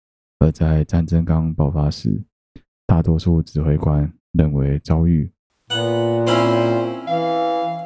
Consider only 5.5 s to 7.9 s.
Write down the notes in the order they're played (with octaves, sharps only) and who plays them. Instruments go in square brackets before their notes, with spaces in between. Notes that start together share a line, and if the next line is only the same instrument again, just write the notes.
[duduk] A#2 [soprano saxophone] B3 [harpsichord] F#5
[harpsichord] C4 C#4 E4 [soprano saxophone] C5
[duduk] E3 [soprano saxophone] F5